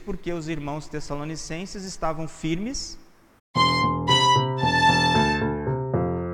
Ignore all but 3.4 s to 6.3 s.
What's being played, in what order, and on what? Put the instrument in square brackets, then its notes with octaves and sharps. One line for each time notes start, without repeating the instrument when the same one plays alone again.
[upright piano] E1 [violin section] C6
[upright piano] E1
[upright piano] C3 [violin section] B5
[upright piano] C3
[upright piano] E1 [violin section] A5
[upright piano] E1
D2
D2
C3
F2